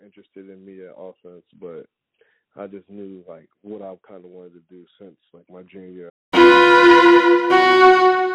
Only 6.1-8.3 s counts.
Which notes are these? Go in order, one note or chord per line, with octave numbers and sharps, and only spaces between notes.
F4 B4
F#4